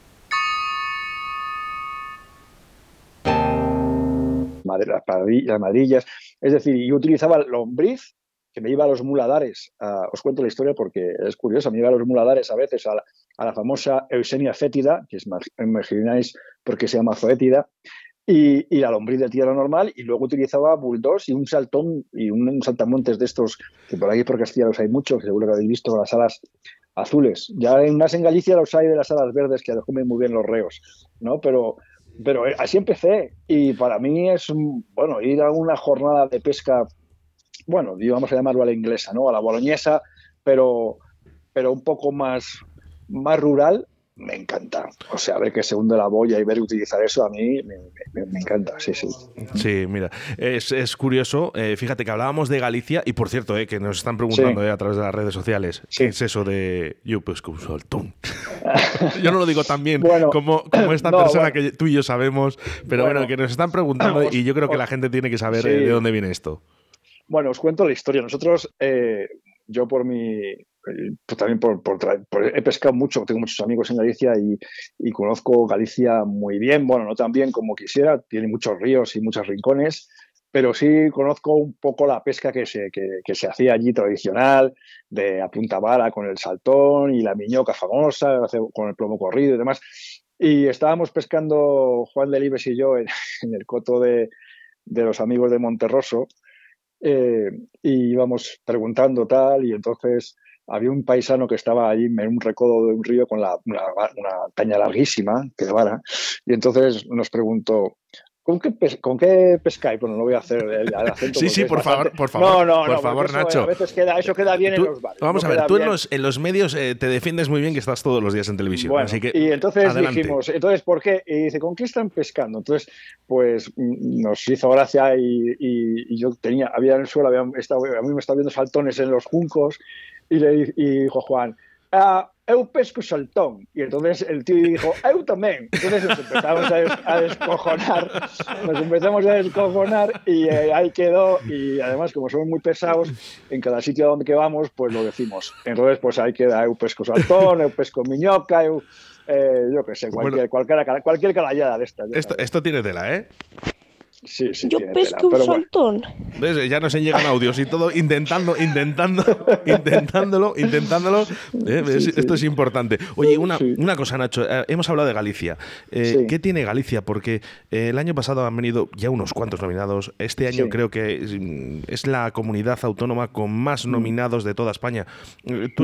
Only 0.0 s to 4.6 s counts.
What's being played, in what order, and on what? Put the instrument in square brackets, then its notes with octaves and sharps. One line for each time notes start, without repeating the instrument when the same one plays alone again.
[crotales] C#6 D#6 A6 C#7
[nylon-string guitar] D#2 C3 C4 G#5 A5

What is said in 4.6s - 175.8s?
las, madrillas. Es decir, yo utilizaba lombriz, que me iba a los muladares. os cuento la historia porque es curiosa. Me iba a los muladares a veces a la, famosa Eusenia fétida, que es, imagináis por qué se llama fétida, y, y, la lombriz de tierra normal, y luego utilizaba bulldós y un saltón y un, saltamontes de estos, que por ahí por Castilla los hay muchos, seguro que habéis visto, las alas azules. Ya en, más en Galicia los hay de las alas verdes, que comen muy bien los reos, ¿no? Pero pero eh, así empecé y para mí es, bueno, ir a una jornada de pesca, bueno, vamos a llamarlo a la inglesa, ¿no? A la boloñesa, pero, pero un poco más, más rural, me encanta. O sea, ver que se hunde la boya y ver utilizar eso a mí me, encanta, sí, sí. Sí, mira, es, curioso. Eh, fíjate que hablábamos de Galicia y por cierto, eh, que nos están preguntando eh, a través de las redes sociales, ¿qué es eso de yo pues yo no lo digo tan bien como, como esta persona que tú y yo sabemos, pero bueno, que nos están preguntando y yo creo que la gente tiene que saber de dónde viene esto. Bueno, os cuento la historia. Nosotros, yo por mi, pues también por, he pescado mucho, tengo muchos amigos en Galicia y, conozco Galicia muy bien, bueno, no tan bien como quisiera, tiene muchos ríos y muchos rincones, pero sí conozco un poco la pesca que se, que, se hacía allí tradicional, de a punta vara con el saltón y la miñoca famosa, con el plomo corrido y demás. Y estábamos pescando Juan Delibes y yo en, el coto de, los amigos de Monterroso eh, y íbamos preguntando tal y entonces había un paisano que estaba ahí en un recodo de un río con la, una, caña larguísima, que vara, y entonces nos preguntó, ¿Con qué, ¿Con qué pescáis? Bueno, no voy a hacer el, acento. sí, sí, por favor, por favor. No, no, por favor, Nacho. A veces queda, eso queda bien en los bares. Vamos a ver, tú en los, en los, medios eh, te defiendes muy bien que estás todos los días en televisión. así que, y entonces dijimos, entonces, ¿por qué? Y dice, ¿con qué están pescando? Entonces, pues mm, nos hizo gracia y, y, yo tenía, había en el suelo, había a mí me estaba viendo saltones en los juncos y le dijo Juan, ah, eu pesco saltón. Y entonces el tío dijo, eu también. Entonces nos empezamos a, descojonar, nos empezamos a descojonar y eh, ahí quedó. Y además, como somos muy pesados, en cada sitio donde que vamos, pues lo decimos. Entonces, pues ahí queda, eu pesco saltón, eu pesco miñoca, eu, eh, yo qué sé, cualquier, cualquier, cualquier calallada de esta. Esto, esto tiene tela, ¿eh? Sí, sí, Yo tela, un bueno. saltón. ¿Ves? Ya nos llegan audios y todo intentando, intentando, intentándolo, intentándolo. ¿eh? Esto es importante. Oye, una, Sí. una cosa, Nacho. eh, hemos hablado de Galicia. Eh, Sí. ¿Qué tiene Galicia? Porque eh, el año pasado han venido ya unos cuantos nominados. Este año Sí. creo que mm, es la comunidad autónoma con Mm. más nominados de toda España. Tú